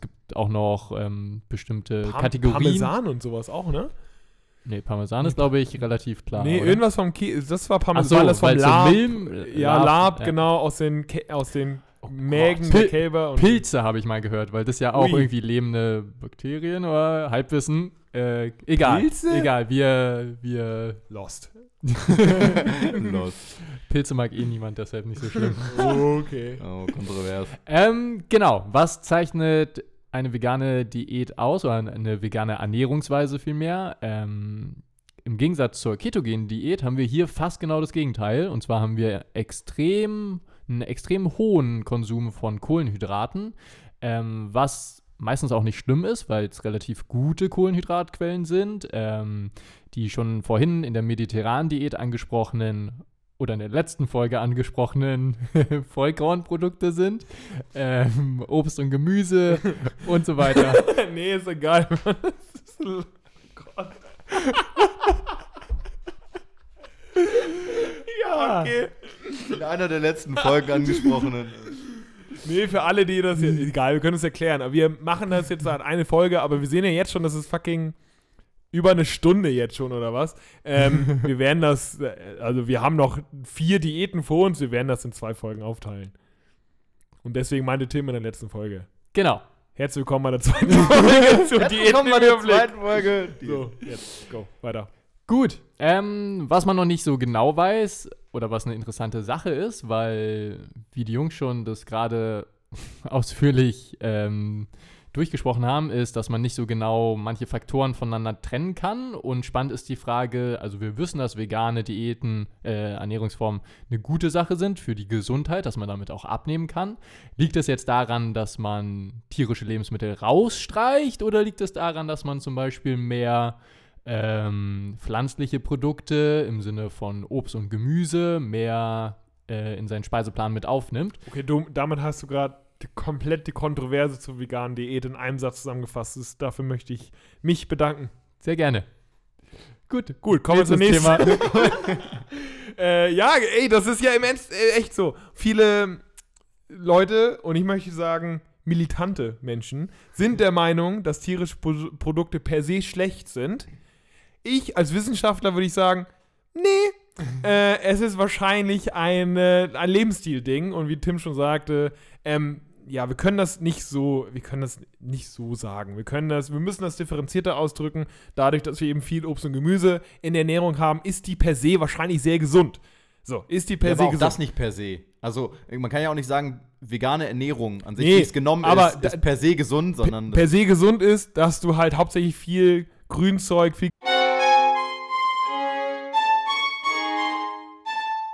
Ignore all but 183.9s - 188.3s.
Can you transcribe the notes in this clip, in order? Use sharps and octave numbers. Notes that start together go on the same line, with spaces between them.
C4 F#4 A4 F#5
G#5
C6
C6
C#4 G#4
A5
C#6
D#4 G#4 C#6
C6
A5